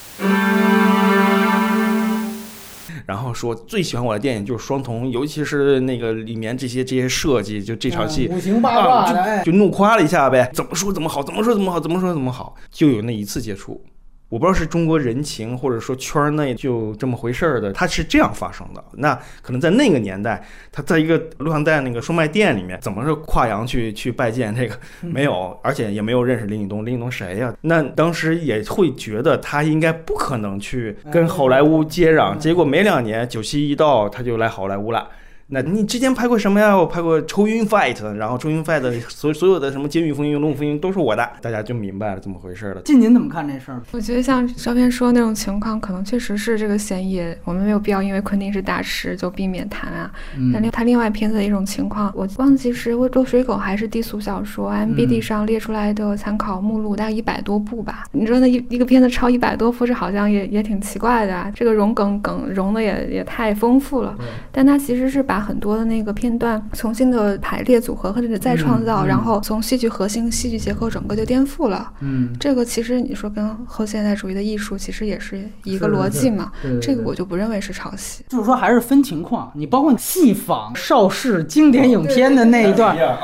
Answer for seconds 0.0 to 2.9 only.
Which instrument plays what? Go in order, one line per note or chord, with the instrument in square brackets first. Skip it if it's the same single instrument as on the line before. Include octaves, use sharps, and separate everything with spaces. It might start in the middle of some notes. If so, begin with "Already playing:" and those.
[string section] G3 A3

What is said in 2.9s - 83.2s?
然后说最喜欢我的电影。就是双瞳，尤其是那个里面这些这些设计，就这场戏五行八卦的，就怒夸了一下呗。怎么说怎么好，怎么说怎么好，怎么说怎么好，就有那一次接触。我不知道是中国人情，或者说圈内就这么回事儿的，它是这样发生的。那可能在那个年代，他在一个录像带那个售卖店里面，怎么是跨洋去去拜见这个没有，而且也没有认识林岭东。林岭东谁呀？那当时也会觉得他应该不可能去跟好莱坞接壤。结果没两年，九七一到，他就来好莱坞了。那你之前拍过什么呀？我拍过《抽云 fight》，然后《抽云 fight》所所有的什么《监狱风云》《龙虎风云》都是我的，大家就明白了怎么回事了。静您怎么看这事儿？我觉得像照片说那种情况，可能确实是这个嫌疑，我们没有必要因为昆汀是大师就避免谈啊。但另他另外片子的一种情况，我忘记是《落水狗》还是低俗小说，MBD 上列出来的参考目录大概一百多部吧。你说那一一个片子超一百多部，这好像也也挺奇怪的啊。这个融梗梗融的也也太丰富了，但他其实是把。很多的那个片段重新的排列组合或者再创造，然后从戏剧核心、戏剧结构整个就颠覆了。嗯，这个其实你说跟后现代主义的艺术其实也是一个逻辑嘛。这个我就不认为是抄袭。就是说还是分情况，你包括戏仿邵氏经典影片的那一段，